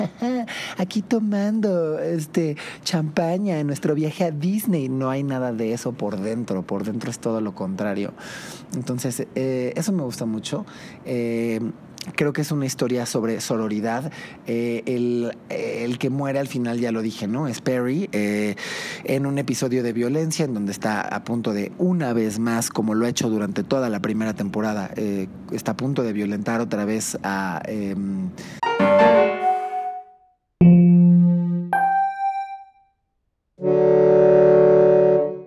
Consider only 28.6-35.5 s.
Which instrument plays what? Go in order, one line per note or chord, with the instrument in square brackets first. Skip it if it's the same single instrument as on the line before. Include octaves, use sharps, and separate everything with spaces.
[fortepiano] A#4 A#5
[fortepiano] G2 [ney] D5
[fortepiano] A3 A#3 A5
G#3 F#4
[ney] F#5
[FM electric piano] F3
G5
[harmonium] D3 F#3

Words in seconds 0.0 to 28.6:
aquí toma este champaña en nuestro viaje a Disney. No hay nada de eso por dentro. Por dentro es todo lo contrario. Entonces, eh, eso me gusta mucho. Eh, Creo que es una historia sobre sororidad. Eh, el, que muere al final, ya lo dije, ¿no? Es Perry, en un episodio de violencia en donde está a punto de, una vez más, como lo ha hecho durante toda la primera temporada, está a punto de violentar otra vez a, em,